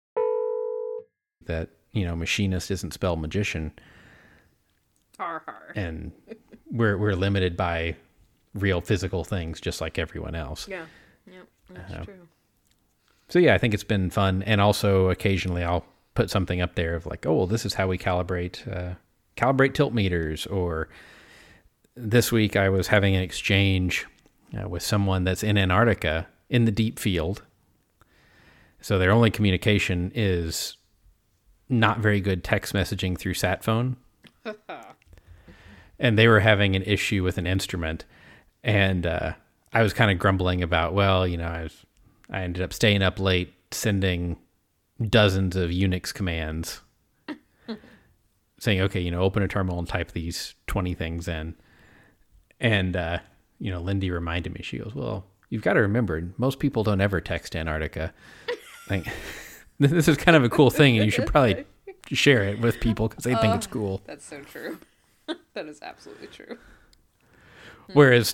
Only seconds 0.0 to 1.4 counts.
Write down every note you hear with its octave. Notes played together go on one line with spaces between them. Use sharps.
A4 B4